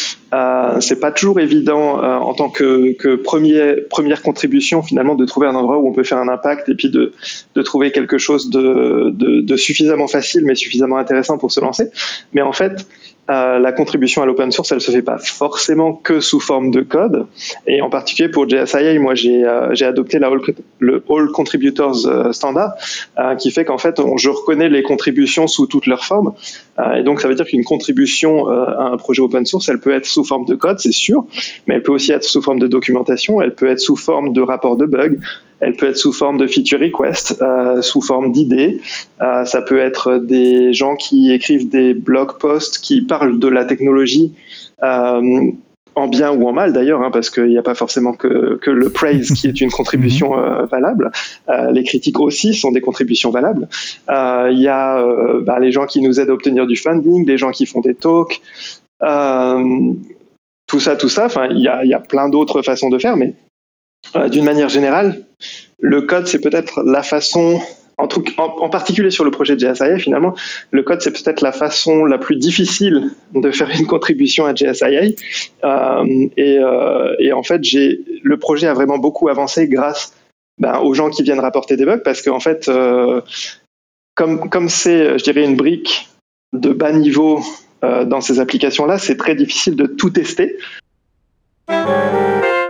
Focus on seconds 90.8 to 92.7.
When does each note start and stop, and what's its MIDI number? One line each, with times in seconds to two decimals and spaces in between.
91.69 91.80 55
91.69 91.80 64
91.84 92.40 44
91.84 92.40 50
91.84 92.40 55
91.84 92.06 67
91.84 92.06 73
91.84 92.06 85
92.10 92.49 67
92.10 92.49 70
92.40 92.63 65
92.40 92.63 72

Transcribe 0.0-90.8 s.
euh, c'est pas toujours évident euh, en tant que, première contribution finalement de trouver un endroit où on peut faire un impact et puis de, trouver quelque chose de suffisamment facile mais suffisamment intéressant pour se lancer. Mais en fait, euh, la contribution à l'open source, elle se fait pas forcément que sous forme de code. Et en particulier pour JSIA, moi j'ai euh, adopté la all, le All Contributors euh, standard, euh, qui fait qu'en fait on, je reconnais les contributions sous toutes leurs formes. Euh, et donc ça veut dire qu'une contribution à un projet open source, elle peut être sous forme de code, c'est sûr, mais elle peut aussi être sous forme de documentation, elle peut être sous forme de rapport de bug, elle peut être sous forme de feature request, euh, sous forme d'idées. Euh, ça peut être des gens qui écrivent des blog posts qui parlent de la technologie. Euh, en bien ou en mal d'ailleurs, hein, parce qu'il n'y a pas forcément que, que, le praise qui est une contribution mhm. euh, valable. Euh, les critiques aussi sont des contributions valables. Euh, il y a bah, les gens qui nous aident à obtenir du funding, des gens qui font des talks, tout ça, tout ça. Enfin, il y a, y a plein d'autres façons de faire, mais euh, d'une manière générale, le code, c'est peut-être la façon, en, en, en, particulier sur le projet de JSIA, finalement, le code, c'est peut-être la façon la plus difficile de faire une contribution à JSIA. Euh, et, euh, et, en fait, le projet a vraiment beaucoup avancé grâce ben, aux gens qui viennent rapporter des bugs, parce qu'en fait, euh, comme, comme c'est, je dirais, une brique de bas niveau dans ces applications-là, c'est très difficile de tout tester.